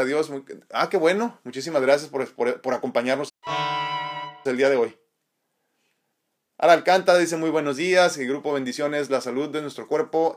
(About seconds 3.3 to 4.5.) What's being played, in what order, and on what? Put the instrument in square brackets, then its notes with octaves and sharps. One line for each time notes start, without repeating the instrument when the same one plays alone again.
[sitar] D3 D#3 A3 [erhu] B5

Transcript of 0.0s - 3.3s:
a Dios. Ah, qué bueno. Muchísimas gracias por, por, acompañarnos